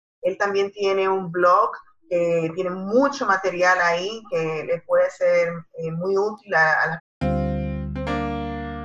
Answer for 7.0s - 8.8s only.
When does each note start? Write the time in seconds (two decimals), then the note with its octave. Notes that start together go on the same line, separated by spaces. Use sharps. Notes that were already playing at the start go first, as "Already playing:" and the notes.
7.21 D2 D3 G3 C4 F4
7.96 C4
8.07 A#3 D4